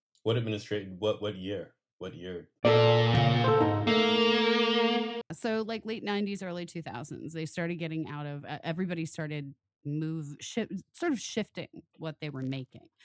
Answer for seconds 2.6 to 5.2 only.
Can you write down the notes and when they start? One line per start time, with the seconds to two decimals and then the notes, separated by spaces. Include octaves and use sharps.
2.65 A#2 A4 A#4 D5
3.14 D#2 C#3
3.44 A4 C5
3.60 G#2 D#4
3.87 A3 A#3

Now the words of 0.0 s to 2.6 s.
What administration, what, what year? What year?